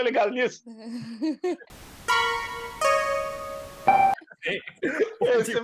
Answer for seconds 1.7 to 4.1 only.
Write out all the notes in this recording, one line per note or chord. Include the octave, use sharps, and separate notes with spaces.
A#4 B5 C#6
C#5 D#5
G5